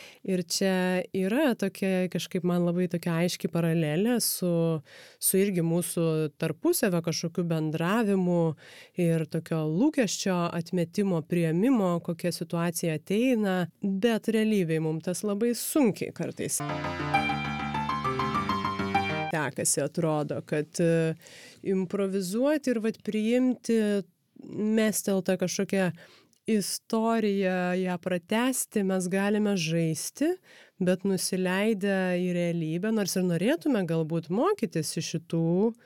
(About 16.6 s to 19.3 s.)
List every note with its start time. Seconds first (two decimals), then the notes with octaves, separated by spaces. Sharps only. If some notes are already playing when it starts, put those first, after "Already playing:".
Already playing: D3 F5
16.69 F2
16.84 F2
16.99 D3
17.14 D2 G5
17.29 D2 G5
17.44 D2
17.59 D2
17.74 D2 A5
17.89 D2 C6
18.04 C3 D6
18.19 D2 C6
18.34 G2 D6
18.49 G2 C6
18.64 G2 C6
18.79 G2
18.95 G2 G5
19.09 D#3